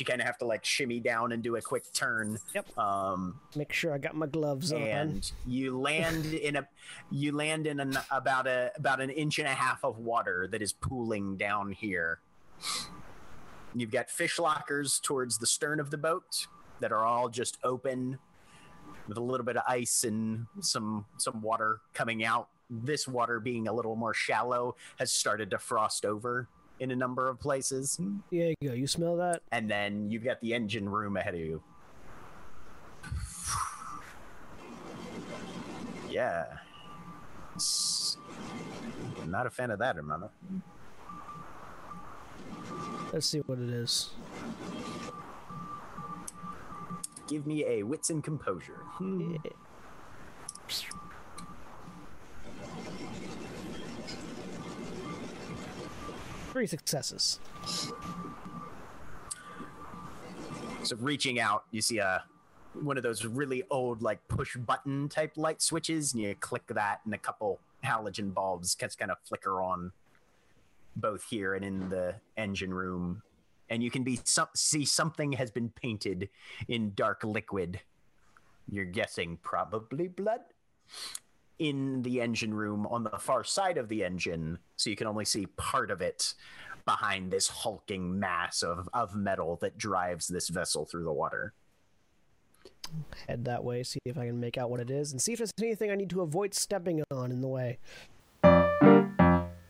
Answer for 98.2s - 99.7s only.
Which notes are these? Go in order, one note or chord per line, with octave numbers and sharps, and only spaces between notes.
F2 D5
D3 G3 A#3
F2